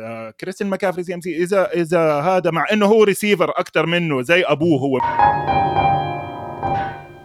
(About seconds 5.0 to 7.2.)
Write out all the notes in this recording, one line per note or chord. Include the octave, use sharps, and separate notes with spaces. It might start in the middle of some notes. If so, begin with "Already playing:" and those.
Already playing: A#5
G#5
G5
G5
G5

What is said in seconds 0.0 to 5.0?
كريستين ماكافري CMC إذا إذا هذا مع إنه هو ريسيفر أكثر منه زي أبوه هو